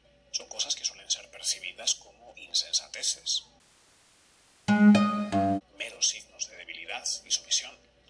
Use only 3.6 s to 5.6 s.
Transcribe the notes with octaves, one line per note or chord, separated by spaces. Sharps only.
G#3
D#5
G2